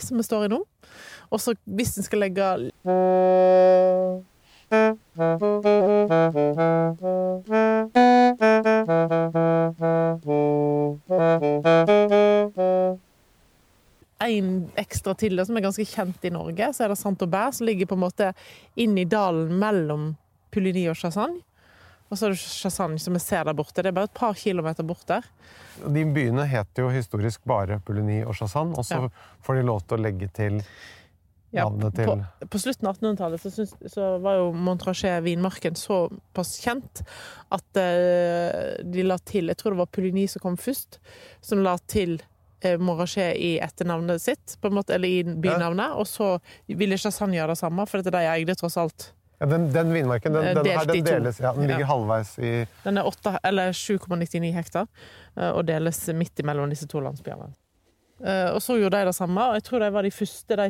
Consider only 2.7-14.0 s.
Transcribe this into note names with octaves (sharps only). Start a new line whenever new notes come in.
F#3
A3
E3
G#3
G#3
F#3
G#3
E3
D3
E3
F#3
A3
B3
A3
A3
E3
E3
E3
E3
D3
F#3
E3
D3
E3
G#3
G#3
F#3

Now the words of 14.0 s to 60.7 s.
én ekstra til, det, som er ganske kjent i Norge, så er det Saint-Aubert, som ligger på en måte inn i dalen mellom Pouligny og Chassagne. Og så er det Chassagne, som vi ser der borte. Det er bare et par kilometer bort der. De byene heter jo historisk bare Pouligny og Chassan, og så Ja. får de lov til å legge til Ja, navnet til på, på slutten av 1800-tallet så, så var jo Montrachet vinmarken såpass kjent at uh, de la til Jeg tror det var Pouligny som kom først, som la til Morachet i etternavnet sitt, på en måte, eller i bynavnet. Og så ville Chassagne gjøre det samme, for dette de eide tross alt. Ja, Den, den vinmarken den, Eh, den her den deles, ja, den ligger Ja. halvveis i Den er åtte- eller 7,99 hektar, eh, og deles midt imellom disse to landsbyene. Eh, Og så gjorde de det samme, og jeg tror de var de første, de